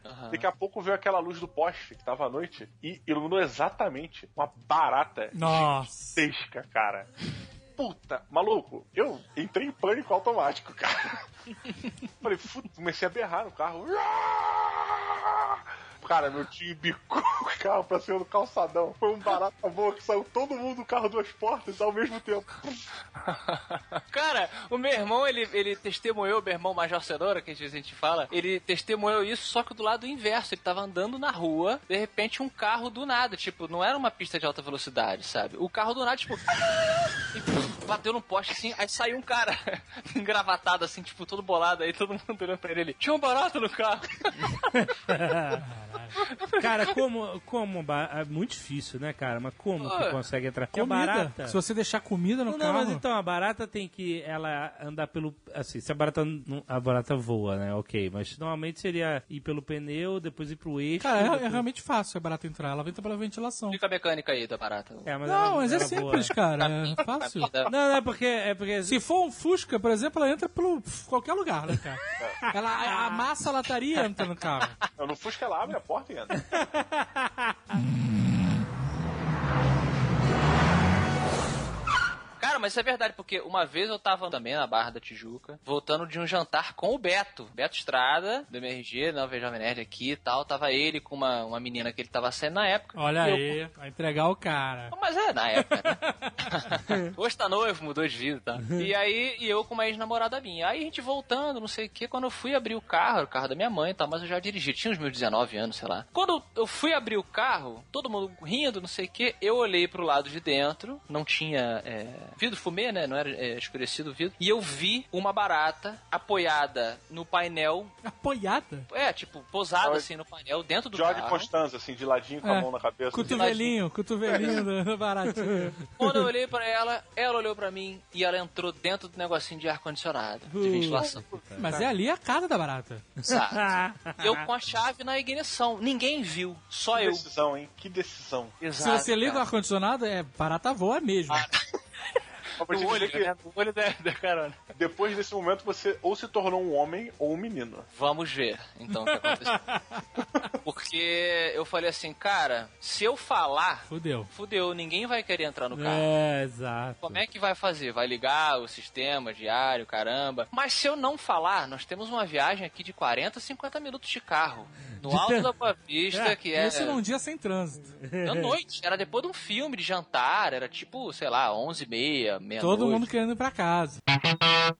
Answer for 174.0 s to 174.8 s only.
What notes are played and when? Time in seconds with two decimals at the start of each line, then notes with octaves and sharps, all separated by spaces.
174.08 C#3
174.25 E3
174.42 E3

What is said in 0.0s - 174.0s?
Aham. Daqui a pouco veio aquela luz do poste que tava à noite e iluminou exatamente uma barata Nossa. gigantesca, cara. Puta, maluco, eu entrei em pânico automático, cara. Falei, comecei a berrar no carro. Cara, meu tio bicou o carro pra cima do calçadão. Foi um barata boa que saiu todo mundo do carro duas portas ao mesmo tempo. Cara, o meu irmão, ele, ele testemunhou, meu irmão Major Cenoura, que às vezes a gente fala, ele testemunhou isso, só que do lado inverso. Ele tava andando na rua, de repente um carro do nada, tipo, não era uma pista de alta velocidade, sabe? O carro do nada, tipo, e bateu no poste assim, aí saiu um cara engravatado assim, tipo, todo bolado, aí todo mundo olhando pra ele. Tinha um barato no carro. Cara, como. como ba- é muito difícil, né, cara? Mas como que Ah, consegue entrar? Comida. barata. Se você deixar comida no Não, carro. não, mas então a barata tem que ela andar pelo. Assim, se a barata. não- A barata voa, né? Ok. Mas normalmente seria ir pelo pneu, depois ir pro eixo. Cara, é, depois- é realmente fácil a barata entrar. Ela entra pela ventilação. Fica a mecânica aí da barata. É, mas Não, ela- mas é ela simples, voa. cara. É fácil. Da- Não, não, é porque. É porque Se for um Fusca, por exemplo, ela entra pelo qualquer lugar, né, cara? Ela, a, a massa lataria entra no carro. Eu no Fusca ela abre a porta e entra. Cara, mas isso é verdade, porque uma vez eu tava também na Barra da Tijuca, voltando de um jantar com o Beto. Beto Estrada, do MRG, não vejo Jovem Nerd aqui e tal. Tava ele com uma, uma menina que ele tava saindo na época. Olha E eu- aí, vai entregar o cara. Mas é, na época, né? Hoje tá noivo, mudou de vida, tá? E aí, e eu com uma ex-namorada minha. Aí a gente voltando, não sei o que, quando eu fui abrir o carro, o carro da minha mãe e tal, mas eu já dirigi, tinha uns meus 19 anos, sei lá. Quando eu fui abrir o carro, todo mundo rindo, não sei o que, eu olhei pro lado de dentro, não tinha é, vidro fumê, né? Não era é, escurecido o vidro. E eu vi uma barata apoiada no painel, Apoiada? é, tipo, posada assim no painel, dentro do George carro. Constanza, assim, de ladinho com a É. mão na cabeça. Cotovelinho, cotovelinho do baratinho. Quando eu olhei pra ela, ela olhou pra mim e ela entrou dentro do negocinho de ar-condicionado, de ventilação. Mas é ali a casa da barata. Exato. Eu com a chave na ignição. Ninguém viu, só Que eu. decisão, hein? Que decisão. Se Exato. você liga o ar-condicionado, é barata voa mesmo. Só olho, que né? olho da, da carona. depois desse momento você ou se tornou um homem ou um menino. Vamos ver, então, o que aconteceu. Porque eu falei assim, cara, se eu falar, Fudeu. fudeu, ninguém vai querer entrar no carro. É, exato. Como é que vai fazer? Vai ligar o sistema diário, caramba. Mas se eu não falar, nós temos uma viagem aqui de 40, 50 minutos de carro. No alto da Boa Vista, que é. Isso num dia sem trânsito. À noite. Era depois de um filme de jantar. Era tipo, sei lá, 11 e meia, meia Todo mundo querendo ir pra casa.